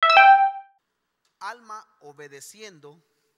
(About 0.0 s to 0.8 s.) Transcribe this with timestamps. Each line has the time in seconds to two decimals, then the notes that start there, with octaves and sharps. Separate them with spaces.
0.03 E5
0.10 E6
0.17 G5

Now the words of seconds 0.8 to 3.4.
alma obedeciendo,